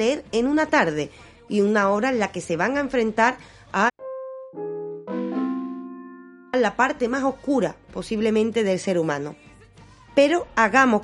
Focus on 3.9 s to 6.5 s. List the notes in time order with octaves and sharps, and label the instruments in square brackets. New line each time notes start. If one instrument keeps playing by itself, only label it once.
[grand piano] C5
E3 D4 G#4
[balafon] G3 B3 E4 [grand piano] B4
[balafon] C4 A4 [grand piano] F4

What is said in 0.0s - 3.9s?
leer en una tarde y una obra en la que se van a enfrentar a